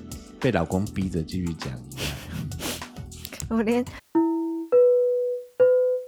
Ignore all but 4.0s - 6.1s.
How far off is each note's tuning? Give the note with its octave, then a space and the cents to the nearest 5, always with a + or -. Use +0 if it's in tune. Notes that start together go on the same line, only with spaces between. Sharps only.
E4 +0
B4 -5
B4 +35